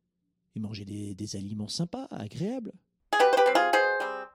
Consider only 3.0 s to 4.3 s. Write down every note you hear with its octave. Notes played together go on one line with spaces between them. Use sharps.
G#4
B2 G4 B4
C5
G4 B4
G3 C4
F4 G#4
B2 G#4 C5
G3 C4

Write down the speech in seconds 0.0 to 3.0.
et manger des, des aliments sympas, agréables,